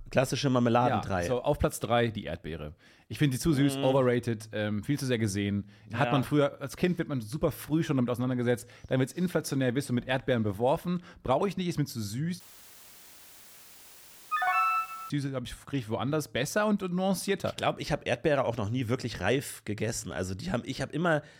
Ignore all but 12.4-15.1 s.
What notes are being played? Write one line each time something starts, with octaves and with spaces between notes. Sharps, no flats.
D#6
A6
F#5
C#6
E6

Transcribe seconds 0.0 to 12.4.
Klassische Marmeladendrei. so, auf Platz 3 die Erdbeere. Ich finde sie zu süß, overrated, ähm, viel zu sehr gesehen. Hat Mm. Ja. man früher, als Kind wird man super früh schon damit auseinandergesetzt. Dann wird es inflationär, wirst du mit Erdbeeren beworfen. Brauche ich nicht, ist mir zu süß.